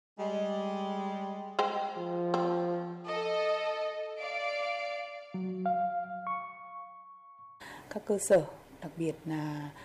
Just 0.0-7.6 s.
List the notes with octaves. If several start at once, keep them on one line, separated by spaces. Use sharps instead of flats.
G3 G#3
G#3 C5 G5
F3
C4
A4 D#5
D5 F5 D7
F#3
F5
C#6